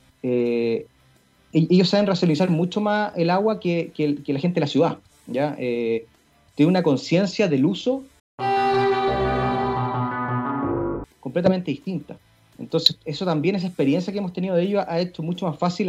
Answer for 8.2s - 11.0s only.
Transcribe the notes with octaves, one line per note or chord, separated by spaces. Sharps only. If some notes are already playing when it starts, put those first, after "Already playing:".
B2 G4
B3
B2
B3 G4
C2
B3
B2
B2
B2
B2
B3
B2
C#3
G1